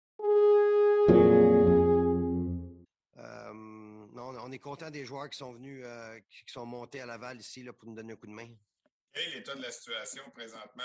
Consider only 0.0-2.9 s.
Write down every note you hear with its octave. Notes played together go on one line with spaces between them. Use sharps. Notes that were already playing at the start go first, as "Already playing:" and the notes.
G#4
F2 A#2 F#3
F2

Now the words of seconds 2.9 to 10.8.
non, on est content des joueurs qui sont venus, qui sont montés à Laval ici là, pour nous donner un coup de main. Quel est l'état de la situation présentement?